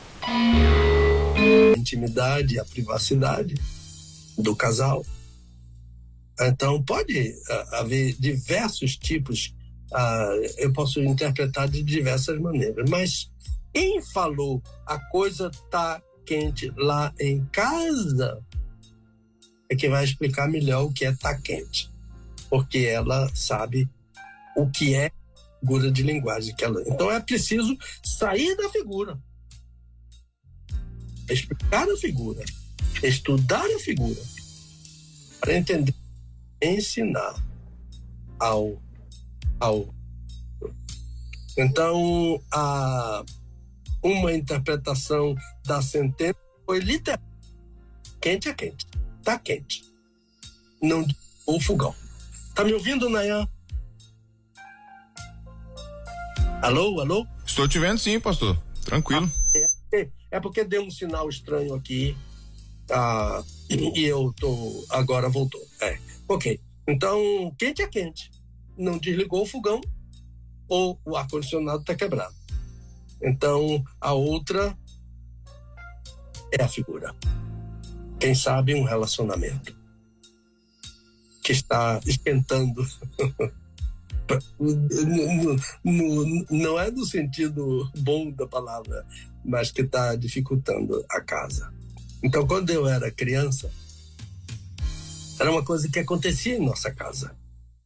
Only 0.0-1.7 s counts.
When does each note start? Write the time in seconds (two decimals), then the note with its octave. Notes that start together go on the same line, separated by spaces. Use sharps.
0.24 A#3 B5
0.53 D2 F#4 G#4
1.37 G#3 C4 A4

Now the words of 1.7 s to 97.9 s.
intimidade, a privacidade do casal. Então, pode ah, haver diversos tipos, ah, eu posso interpretar de diversas maneiras, mas quem falou a coisa tá quente lá em casa é que vai explicar melhor o que é tá quente, porque ela sabe o que é figura de linguagem que ela. Então é preciso sair da figura explicar a figura, estudar a figura, para entender, ensinar ao, ao. Então, a, uma interpretação da sentença foi literal. Quente é quente. Tá quente. Não o fogão. Tá me ouvindo, Nayan? Alô, alô? Estou te vendo sim, pastor. Tranquilo. É é porque deu um sinal estranho aqui ah, e eu tô agora voltou. É, ok. Então quente é quente. Não desligou o fogão ou o ar condicionado está quebrado. Então a outra é a figura. Quem sabe um relacionamento que está esquentando não é no sentido bom da palavra, mas que está dificultando a casa. Então, quando eu era criança, era uma coisa que acontecia em nossa casa.